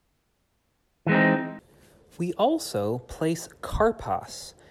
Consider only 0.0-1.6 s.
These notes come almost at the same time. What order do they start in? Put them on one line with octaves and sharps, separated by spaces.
E3 G#3 C4 D#4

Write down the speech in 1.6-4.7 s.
We also place karpas